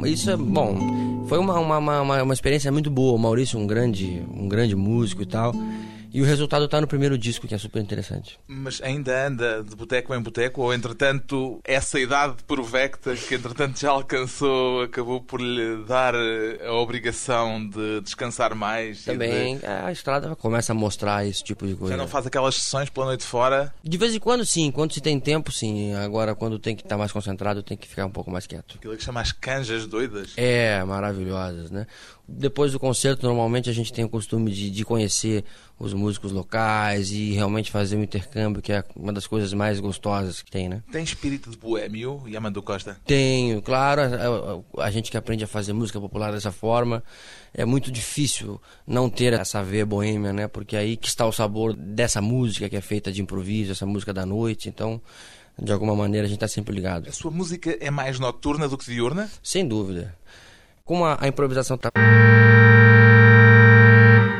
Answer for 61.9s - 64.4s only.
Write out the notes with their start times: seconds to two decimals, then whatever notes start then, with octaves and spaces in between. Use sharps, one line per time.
61.96 A2 G3 A#4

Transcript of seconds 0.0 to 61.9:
isso é bom. Foi uma, uma, uma, uma experiência muito boa. O Maurício, um grande, um grande músico e tal. E o resultado tá no primeiro disco, que é super interessante. Mas ainda anda de boteco em boteco ou, entretanto, essa idade provecta que, entretanto, já alcançou, acabou por lhe dar eh, a obrigação de descansar mais? e Também de- a estrada começa a mostrar esse tipo de coisa. Já não faz aquelas sessões pela noite fora? De vez em quando, sim. Quando se tem tempo, sim. Agora, quando tem que estar mais concentrado, tem que ficar um pouco mais quieto. Aquilo que chama as canjas doidas? É, maravilhosas, né? Depois do concerto, normalmente a gente tem o costume de, de conhecer os músicos locais e realmente fazer um intercâmbio, que é uma das coisas mais gostosas que tem, né? Tem espírito de boêmio, Yamandu Costa? Tenho, claro, a, a- a gente que aprende a fazer música popular dessa forma, é muito difícil não ter essa veia boêmia, né? Porque aí que está o sabor dessa música que é feita de improviso, essa música da noite, então, de alguma maneira a gente está sempre ligado. A sua música é mais noturna do que diurna? Sem dúvida. Como a, a improvisação está